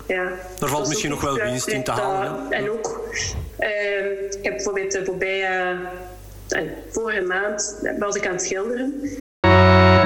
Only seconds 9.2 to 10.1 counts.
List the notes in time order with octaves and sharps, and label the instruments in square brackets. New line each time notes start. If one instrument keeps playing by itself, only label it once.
[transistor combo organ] F#2 A#5 [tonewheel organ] F#3 E4 C#5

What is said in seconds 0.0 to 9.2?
ja. Er valt misschien nog wel winst in te halen. En ook, ik heb bijvoorbeeld de voorbije vorige maand was ik aan het schilderen.